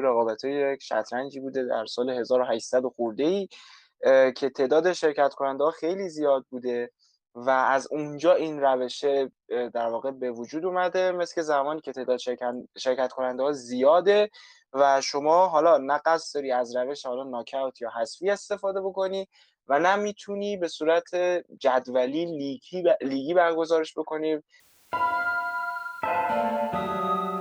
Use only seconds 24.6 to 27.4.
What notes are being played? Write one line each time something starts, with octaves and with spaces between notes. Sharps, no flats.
F5 B5 F6
B4 C5 E5 F5 A5
A3 A#3 D5
F#3 G3 E5 D#6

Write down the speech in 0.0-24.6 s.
رقابت یک شطرنجی بوده در سال 1800 خورده ای که تعداد شرکت کننده ها خیلی زیاد بوده. و از اونجا این روشه در واقع به وجود اومده مثل که زمانی که تعداد شرکت, کننده ها زیاده و شما حالا نه قصد از روش حالا ناکاوت یا حذفی استفاده بکنی و نه می‌تونی به صورت جدولی لیگی, لیگی برگزارش بکنی.